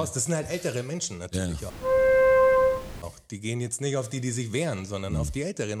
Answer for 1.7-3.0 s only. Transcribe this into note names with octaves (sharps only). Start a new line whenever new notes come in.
C5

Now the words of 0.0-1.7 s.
raus. Das sind halt ältere Menschen natürlich Ja.